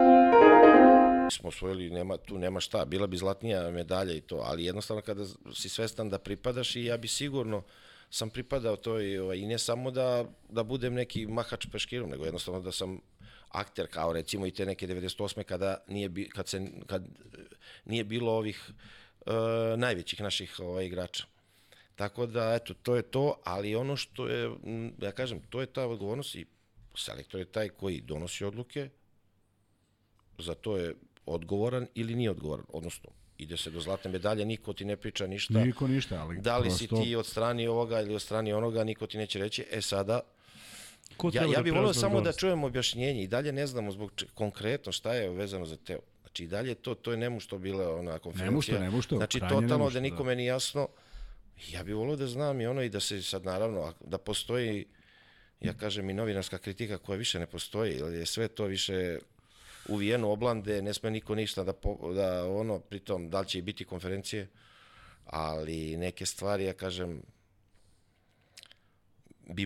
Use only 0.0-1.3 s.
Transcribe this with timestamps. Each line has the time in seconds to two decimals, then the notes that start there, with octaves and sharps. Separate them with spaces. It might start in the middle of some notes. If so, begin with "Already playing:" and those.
Already playing: C4 F4
0.32 A#4
0.41 D#4 G#4
0.52 F4 A#4
0.63 D#4 G#4
0.74 C4 F4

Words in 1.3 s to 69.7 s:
smo osvojili, nema, tu nema šta, bila bi zlatnija medalja i to, ali jednostavno kada si svestan da pripadaš i ja bi sigurno sam pripadao to i, ovaj, i ne samo da, da budem neki mahač peškirom, nego jednostavno da sam akter kao recimo i te neke 98. kada nije, bi, kad se, kad nije bilo ovih uh, najvećih naših ovaj, igrača. Tako da, eto, to je to, ali ono što je, ja kažem, to je ta odgovornost i selektor je taj koji donosi odluke, za to je odgovoran ili nije odgovoran, odnosno ide se do zlatne medalje, niko ti ne priča ništa. Niko ništa, ali Da li prosto... si ti od strani ovoga ili od strani onoga, niko ti neće reći, e sada, Ko ja, ja da bih volio samo da čujem objašnjenje i dalje ne znamo zbog če, konkretno šta je vezano za teo. Znači i dalje to, to je nemu što bila ona konferencija. Nemu što, Znači totalno nemu što, da nikome nije jasno. Ja bih volio da znam i ono i da se sad naravno, da postoji, ja kažem i novinarska kritika koja više ne postoji, jer je sve to više uvijeno oblande, ne sme niko ništa da, po, da ono, pritom, da li će i biti konferencije, ali neke stvari, ja kažem, bi